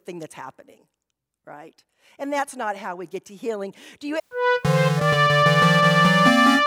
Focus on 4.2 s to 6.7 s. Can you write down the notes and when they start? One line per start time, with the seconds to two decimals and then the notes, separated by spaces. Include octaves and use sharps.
4.33 B4
4.65 D3 E3 C5
4.98 D#3 D5
5.13 D3
5.30 D3
5.46 D3 E3
5.62 D#3 F3
5.83 D#3 F3
6.05 E3 F#3
6.26 A#3 C4
6.46 C#4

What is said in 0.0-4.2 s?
thing that's happening, right? And that's not how we get to healing. Do you